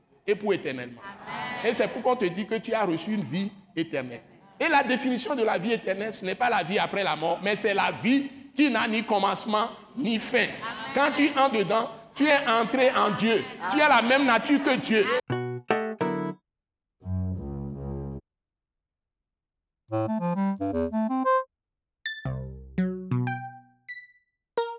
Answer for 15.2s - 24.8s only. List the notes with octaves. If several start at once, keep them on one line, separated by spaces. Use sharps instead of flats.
B2 F#4
A3 G4 A4 D#5 E5 F#5
D3 F#3 B3 E4 A#4
F#2
C#2
C#2
A2
A3
F3
G3
G2
E2
A3
C4
C5
A6
C2
F#3
B2
G5
B6
A#4